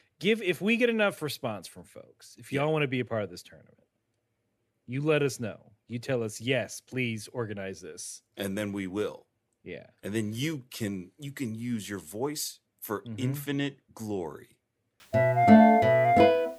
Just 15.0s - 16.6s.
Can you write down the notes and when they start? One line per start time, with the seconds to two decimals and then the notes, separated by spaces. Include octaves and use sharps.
15.13 B2 E5
15.35 F5
15.47 A3 D4 A4
15.59 F5
15.82 B2 E5
16.05 F5
16.16 B3 E4 B4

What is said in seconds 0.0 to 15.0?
give if we get enough response from folks. If y'all want to be a part of this tournament, you let us know. You tell us yes, please organize this. And then we will. Yeah. And then you can you can use your voice for Mhm. infinite glory.